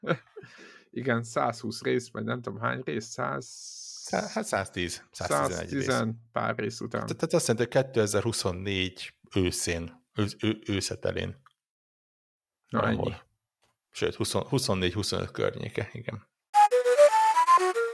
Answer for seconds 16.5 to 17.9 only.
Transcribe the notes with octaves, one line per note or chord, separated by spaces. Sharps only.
G#5
B4
B4
D5
A5
B5
C6
F#4
A#4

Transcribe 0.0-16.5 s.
Igen, 120 rész, vagy nem tudom hány rész, 100... Hát 110, 111 110 rész. pár rész után. Tehát azt jelenti, hogy 2024 őszén, ő, ő, őszetelén Na, ennyi. Sőt, 24-25 környéke, igen.